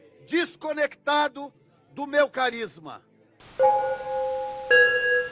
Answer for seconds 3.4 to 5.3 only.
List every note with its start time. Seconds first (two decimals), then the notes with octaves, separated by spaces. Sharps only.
3.59 C5 G#5
4.70 B4 G#6 F7